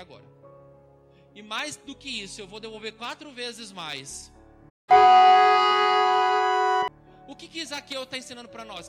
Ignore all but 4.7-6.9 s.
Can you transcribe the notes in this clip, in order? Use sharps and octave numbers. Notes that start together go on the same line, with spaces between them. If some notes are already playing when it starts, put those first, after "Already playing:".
F#4 G#4 F#5 B5